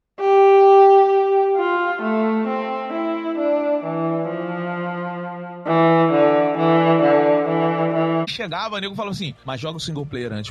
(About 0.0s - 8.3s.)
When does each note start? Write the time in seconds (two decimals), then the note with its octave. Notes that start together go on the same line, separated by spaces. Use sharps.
0.20 G4
1.57 F4
2.02 A3
2.48 C4
2.93 E4
3.38 D4
3.85 E3
4.29 F3
5.67 E3
6.11 D3
6.58 E3
7.02 D3
7.48 E3
7.94 E3